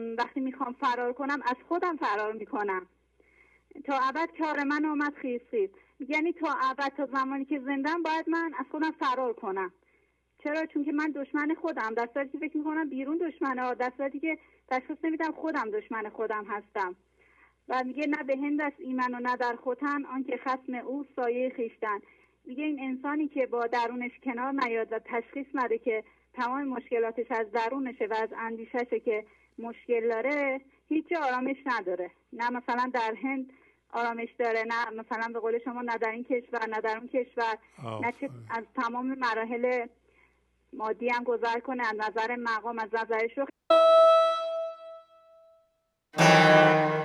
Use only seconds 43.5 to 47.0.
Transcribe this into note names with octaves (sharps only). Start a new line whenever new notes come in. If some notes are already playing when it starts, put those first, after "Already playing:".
E5
F2 D#3 E3 F#3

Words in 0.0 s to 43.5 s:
وقتی می‌خوام فرار کنم از خودم فرار می‌کنم. تا ابد کار من آمد خیز یعنی تا ابد تا زمانی که زندم باید من از خودم فرار کنم. چرا؟ چون که من دشمن خودم. در صورتی که فکر می‌کنم بیرون دشمنه. در صورتی که تشخیص نمیدم خودم دشمن خودم هستم. و میگه نه به هند است ایمن و نه در خوتن آنکه خسم او سایه خیشتن. میگه این انسانی که با درونش کنار نیاد و تشخیص نده که تمام مشکلاتش از درونشه و از اندیششه که مشکل داره هیچ آرامش نداره. نه مثلا در هند آرامش داره نه مثلا به قول شما نه در این کشور نه در اون کشور نه چه از تمام مراحل مادی هم گذر کنه از نظر مقام از نظر شوخ.